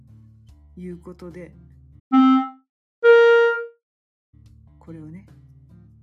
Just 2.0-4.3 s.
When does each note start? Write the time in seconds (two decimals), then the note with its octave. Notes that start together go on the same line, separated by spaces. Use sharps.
2.13 C4
3.04 A#4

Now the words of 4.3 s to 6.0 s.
これをね、